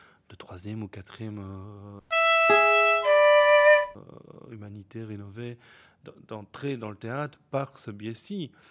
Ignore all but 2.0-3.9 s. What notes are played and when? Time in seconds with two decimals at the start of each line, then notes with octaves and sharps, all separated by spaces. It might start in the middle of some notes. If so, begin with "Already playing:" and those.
2.13 E5
2.50 G#4
3.05 D5 B5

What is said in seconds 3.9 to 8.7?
humanité rénovée d'entrer dans le théâtre par ce biais-ci.